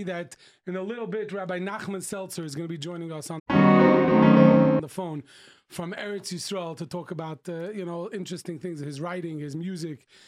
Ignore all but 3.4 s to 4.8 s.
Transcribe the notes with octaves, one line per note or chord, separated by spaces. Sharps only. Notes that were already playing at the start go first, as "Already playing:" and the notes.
D#3 G3 B3 C#4 D#4 F#4
C4
D#3 F#3 A3 C4
C#4
C4
C4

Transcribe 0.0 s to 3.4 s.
that in a little bit, Rabbi Nachman Seltzer is going to be joining us on